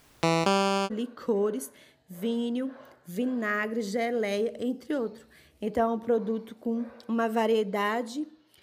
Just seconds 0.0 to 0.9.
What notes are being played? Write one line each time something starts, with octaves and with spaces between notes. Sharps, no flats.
E3
G3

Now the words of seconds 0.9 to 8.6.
licores, vinho, vinagre, geleia, entre outros. Então, é um produto com uma variedade